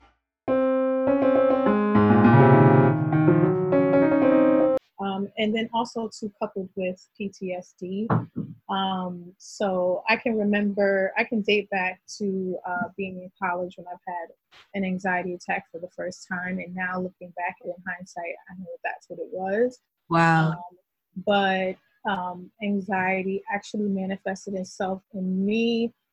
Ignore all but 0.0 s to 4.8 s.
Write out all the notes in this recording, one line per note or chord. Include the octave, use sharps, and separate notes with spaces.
C4
C#4
C4
C4
C4
G#3
G#2
A#2
A#2
C#3
C3
D#3
D#3
F3
F#3
C#4
C#4
D#4
C#4
C4
D#4
C4